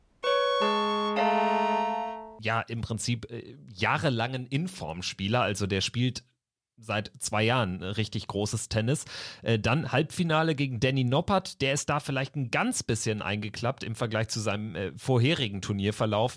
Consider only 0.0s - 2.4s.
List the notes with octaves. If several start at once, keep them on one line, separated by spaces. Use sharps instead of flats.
B4 C#5 C#6
G#3 A5
A3 F5 A5 A#5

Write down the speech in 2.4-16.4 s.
ja, im Prinzip äh, jahrelangen Informspieler, also der spielt seit zwei Jahren richtig großes Tennis. Äh, dann Halbfinale gegen Danny Noppert, der ist da vielleicht ein ganz bisschen eingeklappt im Vergleich zu seinem äh, vorherigen Turnierverlauf